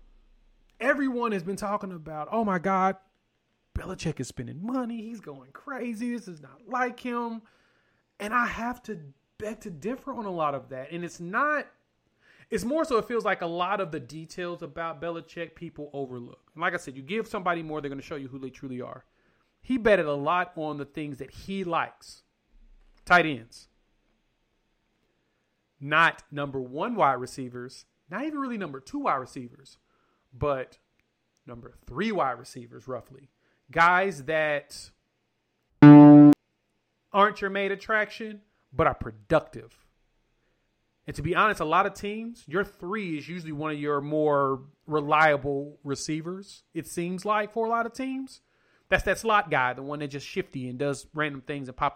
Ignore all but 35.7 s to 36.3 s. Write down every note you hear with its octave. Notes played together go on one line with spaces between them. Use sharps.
D3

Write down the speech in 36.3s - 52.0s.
aren't your main attraction, but are productive. And to be honest, a lot of teams, your three is usually one of your more reliable receivers, it seems like, for a lot of teams. That's that slot guy, the one that just shifty and does random things and pop